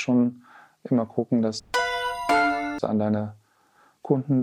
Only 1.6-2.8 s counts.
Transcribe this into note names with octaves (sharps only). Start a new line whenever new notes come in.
B4 F5 B5
D4 A4 F5